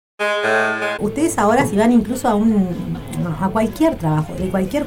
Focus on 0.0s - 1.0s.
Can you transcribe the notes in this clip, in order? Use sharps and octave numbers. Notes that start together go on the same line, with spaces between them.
G#3
A2
G#3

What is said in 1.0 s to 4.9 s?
Ustedes ahora si van incluso a un a cualquier trabajo, de cualquier